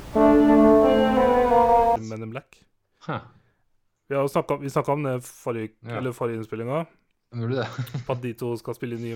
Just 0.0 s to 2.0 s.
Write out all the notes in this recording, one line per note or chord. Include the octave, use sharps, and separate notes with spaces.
A3 D4
A3
C4
B3
A#3